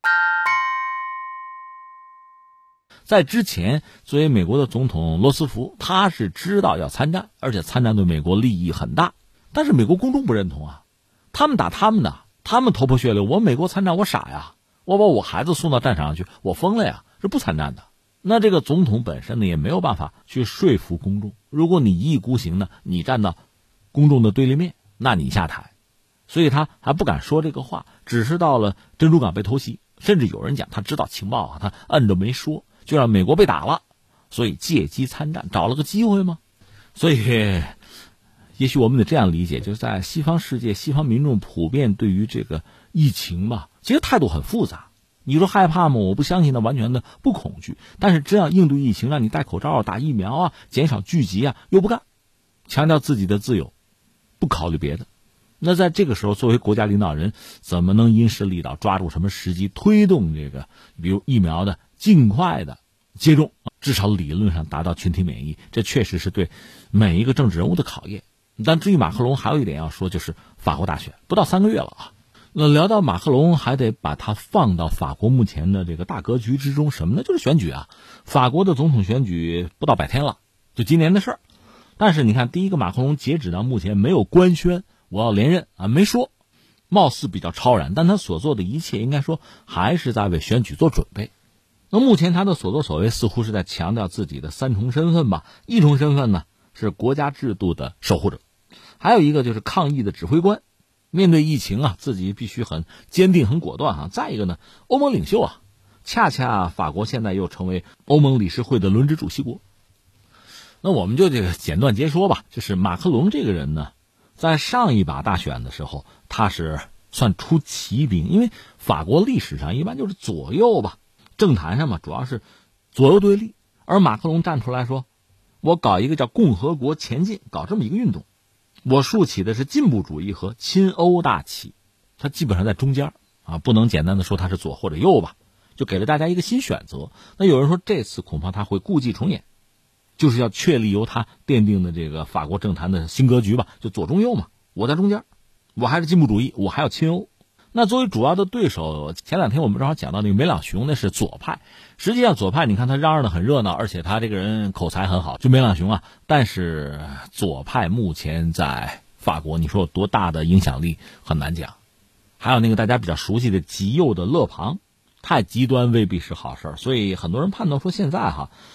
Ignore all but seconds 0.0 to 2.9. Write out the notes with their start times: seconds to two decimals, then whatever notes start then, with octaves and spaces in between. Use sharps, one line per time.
0.04 A5 F6 G6 A#6
0.46 C6 A#6 C#7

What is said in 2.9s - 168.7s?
在之前，作为美国的总统罗斯福，他是知道要参战，而且参战对美国利益很大。但是美国公众不认同啊，他们打他们的，他们头破血流。我美国参战，我傻呀？我把我孩子送到战场上去，我疯了呀？是不参战的。那这个总统本身呢，也没有办法去说服公众。如果你一意孤行呢，你站到公众的对立面，那你下台。所以他还不敢说这个话，只是到了珍珠港被偷袭，甚至有人讲他知道情报啊，他摁着没说。就让美国被打了，所以借机参战，找了个机会吗？所以，也许我们得这样理解：就是在西方世界，西方民众普遍对于这个疫情吧，其实态度很复杂。你说害怕吗？我不相信他完全的不恐惧，但是这样应对疫情，让你戴口罩、打疫苗啊，减少聚集啊，又不干，强调自己的自由，不考虑别的。那在这个时候，作为国家领导人，怎么能因势利导，抓住什么时机推动这个，比如疫苗的？尽快的接种，至少理论上达到群体免疫，这确实是对每一个政治人物的考验。但至于马克龙，还有一点要说，就是法国大选不到三个月了啊。那聊到马克龙，还得把它放到法国目前的这个大格局之中，什么呢？就是选举啊。法国的总统选举不到百天了，就今年的事儿。但是你看，第一个马克龙截止到目前没有官宣我要连任啊，没说，貌似比较超然，但他所做的一切，应该说还是在为选举做准备。那目前他的所作所为似乎是在强调自己的三重身份吧？一重身份呢是国家制度的守护者，还有一个就是抗疫的指挥官。面对疫情啊，自己必须很坚定、很果断啊。再一个呢，欧盟领袖啊，恰恰法国现在又成为欧盟理事会的轮值主席国。那我们就这个简短截说吧，就是马克龙这个人呢，在上一把大选的时候，他是算出奇兵，因为法国历史上一般就是左右吧。政坛上嘛，主要是左右对立，而马克龙站出来说：“我搞一个叫共和国前进，搞这么一个运动，我竖起的是进步主义和亲欧大旗。”他基本上在中间啊，不能简单的说他是左或者右吧，就给了大家一个新选择。那有人说这次恐怕他会故伎重演，就是要确立由他奠定的这个法国政坛的新格局吧，就左中右嘛。我在中间，我还是进步主义，我还要亲欧。那作为主要的对手，前两天我们正好讲到那个梅朗雄，那是左派。实际上，左派你看他嚷嚷的很热闹，而且他这个人口才很好，就梅朗雄啊。但是左派目前在法国，你说有多大的影响力很难讲。还有那个大家比较熟悉的极右的勒庞，太极端未必是好事所以很多人判断说，现在哈